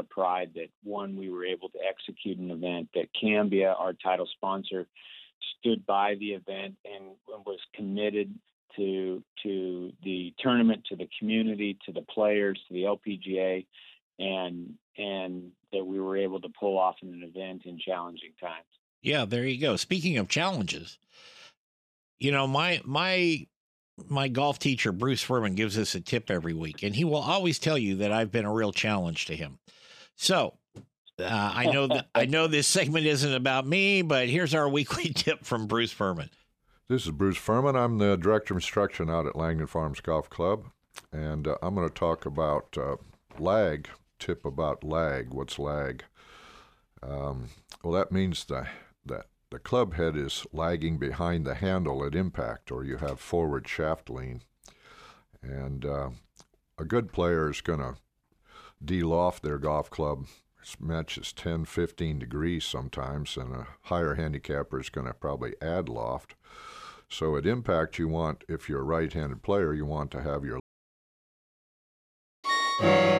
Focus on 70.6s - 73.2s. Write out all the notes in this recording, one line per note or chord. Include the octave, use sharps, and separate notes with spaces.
C#6 A#6
G2 E3 F#3 C#5 F5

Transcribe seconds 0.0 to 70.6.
of pride that one, we were able to execute an event, that Cambia, our title sponsor, stood by the event and was committed to to the tournament, to the community, to the players, to the LPGA, and and that we were able to pull off an event in challenging times. Yeah, there you go. Speaking of challenges, you know, my my my golf teacher, Bruce Furman, gives us a tip every week, and he will always tell you that I've been a real challenge to him. So uh, I know that I know this segment isn't about me, but here's our weekly tip from Bruce Furman. This is Bruce Furman. I'm the director of instruction out at Langdon Farms Golf Club, and uh, I'm going to talk about uh, lag. Tip about lag. What's lag? Um, well, that means the, that the club head is lagging behind the handle at impact, or you have forward shaft lean. And uh, a good player is going to de-loft their golf club as 10, 15 degrees sometimes, and a higher handicapper is going to probably add loft. So at impact, you want, if you're a right-handed player, you want to have your